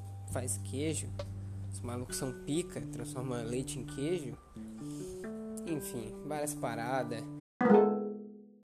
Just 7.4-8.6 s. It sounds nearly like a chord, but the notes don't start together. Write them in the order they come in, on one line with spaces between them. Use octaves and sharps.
B3 A#3 G#3 A4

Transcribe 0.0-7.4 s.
faz queijo. Os malucos são pica, transforma leite em queijo. Enfim, várias paradas.